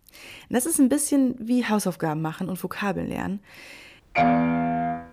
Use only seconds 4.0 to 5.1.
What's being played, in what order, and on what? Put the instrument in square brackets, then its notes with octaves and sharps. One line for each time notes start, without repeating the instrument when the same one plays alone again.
[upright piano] E2 D5 F5 C#7 D7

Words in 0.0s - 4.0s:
Das ist ein bisschen wie Hausaufgaben machen und Vokabeln lernen.